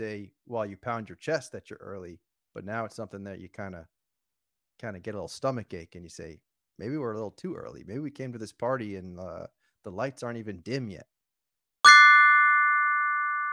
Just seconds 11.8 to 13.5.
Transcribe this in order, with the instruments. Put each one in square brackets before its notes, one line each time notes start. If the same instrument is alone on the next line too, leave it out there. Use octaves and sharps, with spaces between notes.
[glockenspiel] D6 F#6 A6 C7